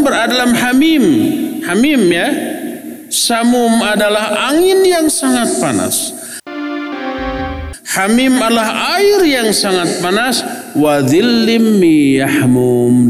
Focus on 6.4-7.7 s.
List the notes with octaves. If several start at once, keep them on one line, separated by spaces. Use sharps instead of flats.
D4 F4
C4 C#4 G4
G#1
D#2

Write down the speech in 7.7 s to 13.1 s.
Hamim adalah air yang sangat panas. Wadhillim yahmum